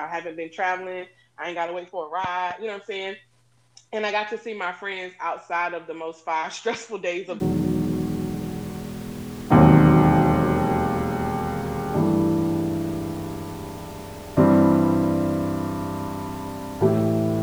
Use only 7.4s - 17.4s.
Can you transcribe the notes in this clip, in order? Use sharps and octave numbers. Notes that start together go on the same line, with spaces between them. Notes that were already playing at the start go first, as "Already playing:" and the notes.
Already playing: E1 E2 D#3 F#3
E1 D#2 D#3 F#3 C4
G2 E3 A3
G2 E3 G3 C4
A2 E3 A3 E4 G4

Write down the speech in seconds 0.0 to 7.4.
I haven't been traveling. I ain't got to wait for a ride. You know what I'm saying? And I got to see my friends outside of the most five stressful days of